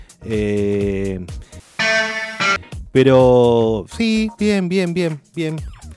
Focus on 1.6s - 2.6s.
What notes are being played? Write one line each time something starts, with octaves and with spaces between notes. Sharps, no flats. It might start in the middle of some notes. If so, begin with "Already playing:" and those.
A3
G3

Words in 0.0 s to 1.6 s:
Eh,